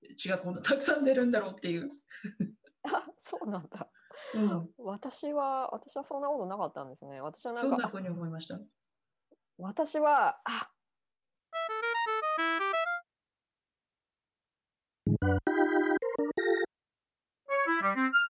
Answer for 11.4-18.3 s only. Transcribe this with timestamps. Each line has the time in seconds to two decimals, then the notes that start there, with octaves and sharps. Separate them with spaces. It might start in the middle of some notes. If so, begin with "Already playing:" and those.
11.54 E5
11.69 A4
11.82 A#4
11.94 A#5
12.07 A4
12.22 D#5
12.38 E4
12.59 G4
12.73 E5
12.86 F5
15.07 A2 D3 E3 G#3
15.22 F#2 D4 B4 F#5
15.47 D#4 F4 G4 G5 B5
16.02 A#4 C5
16.19 D4 A#4
16.37 F4 G4 A4 A#6
17.49 C#5
17.66 E4
17.81 G3
17.96 C4
18.13 F6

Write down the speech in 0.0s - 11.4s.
血がこんなたくさん出るんだろうっていう。あそうなんだ。うん。私は私はそんなことなかったんですね。私はなんかそんなふうに思いました。私はあ